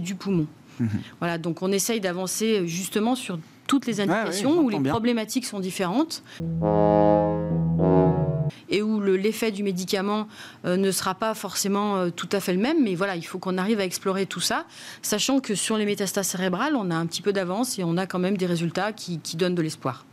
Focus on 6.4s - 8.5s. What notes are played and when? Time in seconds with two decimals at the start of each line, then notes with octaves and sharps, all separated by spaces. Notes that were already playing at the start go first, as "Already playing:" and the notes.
Already playing: E2 E3
6.62 G#2
7.50 E2 E3
7.79 F#2 E3
7.93 D#3
8.05 C#3
8.18 D#3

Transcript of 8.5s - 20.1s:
et où l'effet du médicament euh, ne sera pas forcément euh, tout à fait le même. Mais voilà, il faut qu'on arrive à explorer tout ça, sachant que sur les métastases cérébrales, on a un petit peu d'avance et on a quand même des résultats qui, donnent de l'espoir.